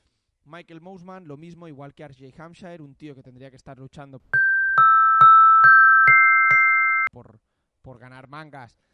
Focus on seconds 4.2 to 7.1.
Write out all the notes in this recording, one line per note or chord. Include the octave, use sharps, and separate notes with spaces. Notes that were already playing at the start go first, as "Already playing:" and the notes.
G6
E6
E6
G6
C7
C7